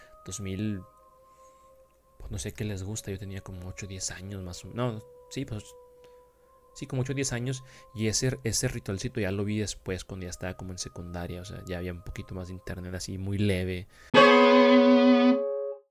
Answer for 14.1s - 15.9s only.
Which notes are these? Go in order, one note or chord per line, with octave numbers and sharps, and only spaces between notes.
B3 G#4 C5 C#5